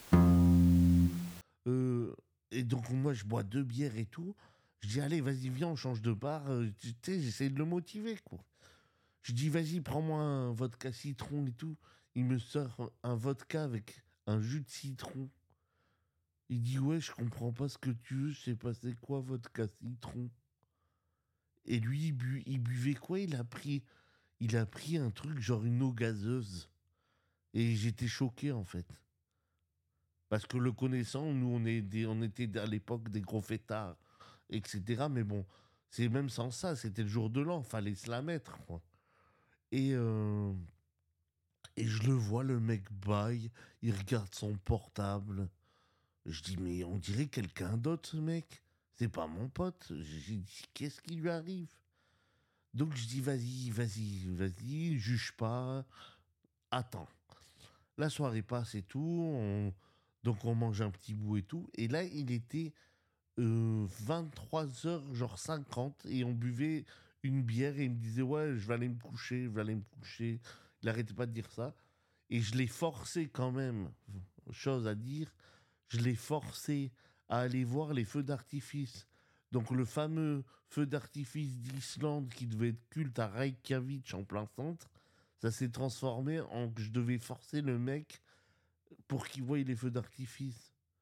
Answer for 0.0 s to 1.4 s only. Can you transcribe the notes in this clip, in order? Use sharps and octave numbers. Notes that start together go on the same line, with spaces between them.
F2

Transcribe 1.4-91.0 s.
Euh, et donc, moi, je bois deux bières et tout. Je dis, allez, vas-y, viens, on change de bar. Euh, Tu sais, j'essaie de le motiver, quoi. Je dis, vas-y, prends-moi un vodka citron et tout. Il me sort un vodka avec un jus de citron. Il dit, ouais, je comprends pas ce que tu veux, je sais pas c'est quoi vodka citron. Et lui, il, bu- il buvait quoi? Il a pris, il a pris un truc genre une eau gazeuse. Et j'étais choqué en fait. Parce que le connaissant, nous, on, était à l'époque des gros fêtards, etc. Mais bon, c'est même sans ça, c'était le jour de l'an, fallait se la mettre. Et, euh, et je le vois, le mec baille, il regarde son portable. Je dis, mais on dirait quelqu'un d'autre, ce mec. C'est pas mon pote. J'ai dit, qu'est-ce qui lui arrive? Donc je dis, vas-y, vas-y, vas-y, juge pas. Attends. La soirée passe et tout. on- Donc on mange un petit bout et tout. Et là, il était 23h, genre 50, et on buvait une bière et il me disait, ouais, je vais aller me coucher, je vais aller me coucher. Il arrêtait pas de dire ça. Et je l'ai forcé quand même, chose à dire, je l'ai forcé à aller voir les feux d'artifice. Donc le fameux feu d'artifice d'Islande qui devait être culte à Reykjavik en plein centre, ça s'est transformé en que je devais forcer le mec pour qu'il voie les feux d'artifice.